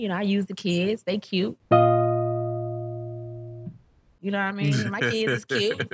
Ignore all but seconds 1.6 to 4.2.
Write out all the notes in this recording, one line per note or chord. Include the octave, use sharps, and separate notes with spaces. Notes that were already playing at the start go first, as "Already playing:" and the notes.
A#2 F4 D#5 F5 D#6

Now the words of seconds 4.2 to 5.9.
You know what I mean? My kids is cute.